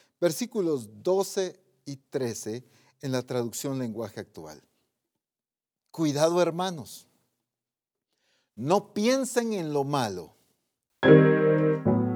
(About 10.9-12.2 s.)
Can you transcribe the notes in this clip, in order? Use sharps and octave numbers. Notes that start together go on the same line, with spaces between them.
D#3 G3 C4 G#6
A2 F#3 B3